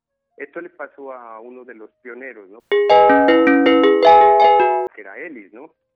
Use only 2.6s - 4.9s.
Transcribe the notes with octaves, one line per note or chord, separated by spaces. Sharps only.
G#4
B4 D#5 G#5
C#4
E4 B4
C#4
E4 B4
G#4
B4 E5 G#5
G#4
B4 E5 G#5
F#4